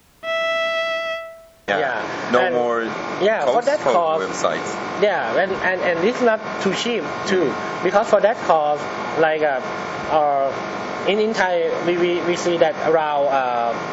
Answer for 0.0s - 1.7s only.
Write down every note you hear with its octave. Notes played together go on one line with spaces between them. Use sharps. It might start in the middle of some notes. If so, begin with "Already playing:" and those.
E5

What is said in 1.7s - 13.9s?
Yeah, yeah. no And- more yeah, for that cost- websites. Yeah, and, and, and it's not too cheap too, because for that cost, like uh, uh, in in Thai we, we, we see that around uh,